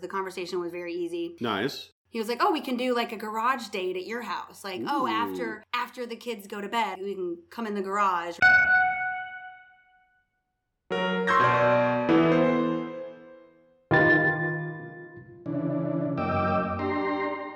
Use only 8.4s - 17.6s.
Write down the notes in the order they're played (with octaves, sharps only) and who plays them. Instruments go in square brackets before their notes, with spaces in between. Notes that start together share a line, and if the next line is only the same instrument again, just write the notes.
[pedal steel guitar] F#5
[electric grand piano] F#3 A#4
C6 C#6 E6 G6 G#6 A#6
B2 D5
E3 B3 E4 A4
C5
[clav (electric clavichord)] D#3 G4 B4 [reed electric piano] F4 A6
[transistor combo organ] C#3 E3 D4
F#2 A#3 D#5 G5 D6 E6
D4 G4 A#5 C6